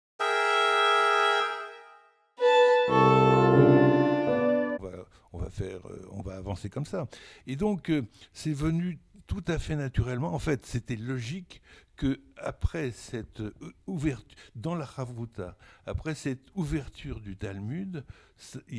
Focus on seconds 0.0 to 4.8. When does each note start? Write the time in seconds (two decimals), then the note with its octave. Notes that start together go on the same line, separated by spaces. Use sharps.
0.20 G#4 A#4 E5 G5
2.39 B4 A5
2.89 C2 A4 C#6
3.25 F4
3.55 C#3 D4
4.27 B3 D5